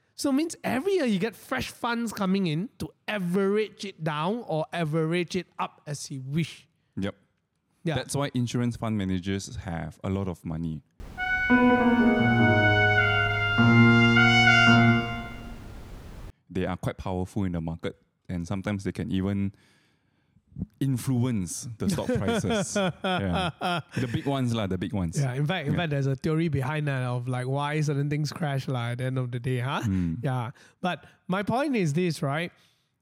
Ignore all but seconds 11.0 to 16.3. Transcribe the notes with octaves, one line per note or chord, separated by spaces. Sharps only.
F#5
B3
B3
A#3
G#3
A#2
G#2
F5
F5
A#2
F#5
F5
A#2